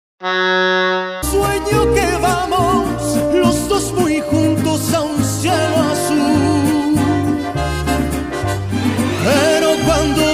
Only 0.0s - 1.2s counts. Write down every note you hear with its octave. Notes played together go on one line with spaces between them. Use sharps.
F#3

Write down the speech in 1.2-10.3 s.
sueño que vamos los dos muy juntos a un cielo azul cuando